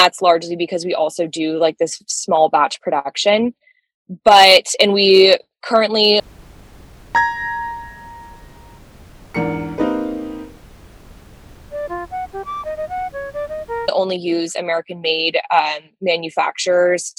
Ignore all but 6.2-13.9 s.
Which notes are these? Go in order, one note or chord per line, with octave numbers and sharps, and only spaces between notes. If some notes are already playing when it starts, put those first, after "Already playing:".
A#5 G#6 A#6
E2 G#2 D4 A#4 C#7
A#3 C4 D#4 G4 B4
D5
F4
F#5
G4
D6
D#5
D#5
F#5
C#5
D5
D#5
A#4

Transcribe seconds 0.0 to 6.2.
that's largely because we also do like this small batch production. But, and we currently